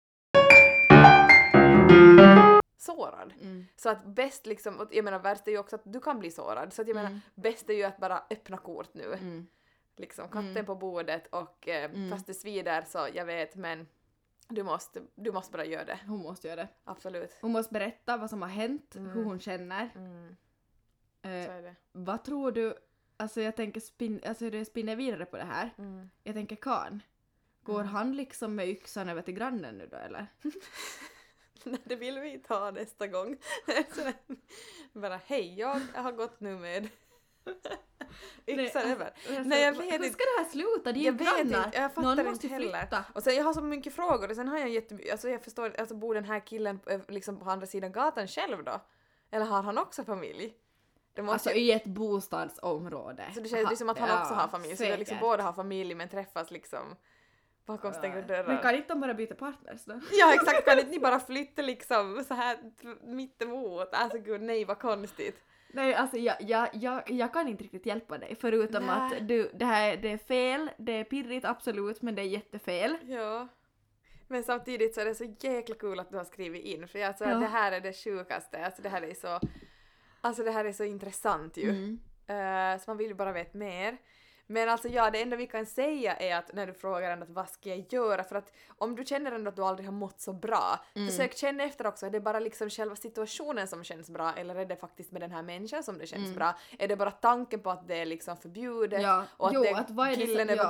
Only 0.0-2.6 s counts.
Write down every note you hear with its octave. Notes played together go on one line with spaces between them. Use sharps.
C#5
D7
D2
G5
C7
C#2
E1
F3
G3
G#4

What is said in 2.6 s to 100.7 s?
sårad. Mm. Så att bäst liksom, jag menar värst är ju också att du kan bli sårad, så att jag menar bäst är ju att bara öppna kort nu. Mm. Liksom katten på bordet och eh, fast det svider så jag vet men du måste, du måste bara göra det. Hon måste göra det. Absolut. Hon måste berätta vad som har hänt, hur hon känner. Mm, Eh, vad tror du, alltså jag tänker spin, alltså det spinner vidare på det här. Mm. Jag tänker Kan. Går han liksom med yxan över till grannen nu då eller? Nej, det vill vi ta nästa gång. Bara hej, jag har gått nu med yxan Nej, över. Alltså, Nej jag hur vet ska inte. det här sluta? Det är ju Jag grannar. inte, jag fattar Någon inte måste ju heller. flytta. Och sen jag har så mycket frågor och sen har jag jättemycket, alltså jag förstår, alltså bor den här killen eh, liksom på andra sidan gatan själv då? Eller har han också familj? Det måste Alltså ju, i ett bostadsområde. så det känns ju som att han också har familj, så det är liksom säkert. båda har familj men träffas liksom bakom stängda dörrar. Men kan inte de bara byta partners då? Ja exakt, kan inte ni bara flytta liksom så här mittemot? Alltså gud nej vad konstigt. Nej, alltså jag, jag, jag, jag kan inte riktigt hjälpa dig förutom Nej. att du, det här det är fel, det är pirrigt absolut men det är jättefel. Ja. Men samtidigt så är det så jäkla kul att du har skrivit in för jag tror Ja. det här är det sjukaste, alltså det här är så Alltså det här är så intressant ju. Mm. Eh, så man vill ju bara veta mer. Men alltså ja, det enda vi kan säga är att när du frågar ändå att vad ska jag göra? För att om du känner ändå att du aldrig har mått så bra, Mm. försök känna efter också, är det bara liksom själva situationen som känns bra eller är det faktiskt med den här människan som det känns bra? Är det bara tanken på att det är liksom förbjudet Mm. Ja, och att jo, det är att är det killen som- över ja.